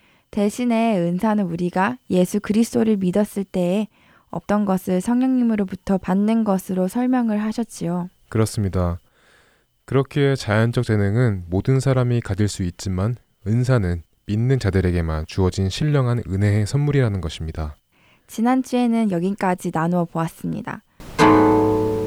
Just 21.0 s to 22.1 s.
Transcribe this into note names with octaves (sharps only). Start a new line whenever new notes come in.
G#2 F#3 A3 B3 C5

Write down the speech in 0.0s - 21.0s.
대신에 은사는 우리가 예수 그리스도를 믿었을 때에 없던 것을 성령님으로부터 받는 것으로 설명을 하셨지요. 그렇습니다. 그렇기에 자연적 재능은 모든 사람이 가질 수 있지만 은사는 믿는 자들에게만 주어진 신령한 은혜의 선물이라는 것입니다. 지난주에는 여기까지 나누어 보았습니다.